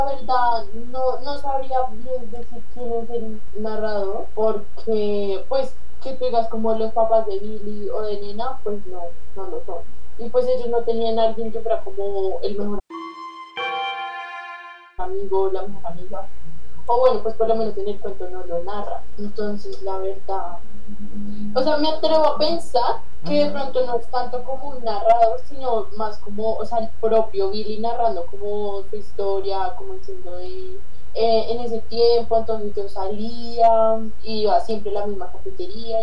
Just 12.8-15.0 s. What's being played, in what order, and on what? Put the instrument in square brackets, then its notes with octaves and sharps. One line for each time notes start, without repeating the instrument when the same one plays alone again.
[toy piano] E4 C#6 [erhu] C6
[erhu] F4 [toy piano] A#4 B4 C#6 [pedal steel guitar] G5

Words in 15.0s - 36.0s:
amigo, la mejor amiga. O bueno, pues por lo menos en el cuento no lo narra. Entonces la verdad... O sea, me atrevo a pensar que de pronto no es tanto como un narrador, sino más como, o sea, el propio Billy narrando como su historia, como diciendo de eh, en ese tiempo, entonces yo salía, iba siempre a la misma cafetería